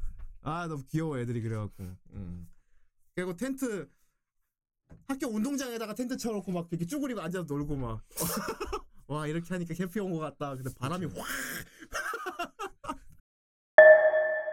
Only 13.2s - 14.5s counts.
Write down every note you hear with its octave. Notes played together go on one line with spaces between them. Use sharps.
D#5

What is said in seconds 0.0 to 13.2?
아 너무 귀여워 애들이 그래갖고. 음. 그리고 텐트 학교 운동장에다가 텐트 쳐놓고 막 이렇게 쭈그리고 앉아서 놀고 막. 와 이렇게 하니까 캠핑 온것 같다. 근데 바람이 확.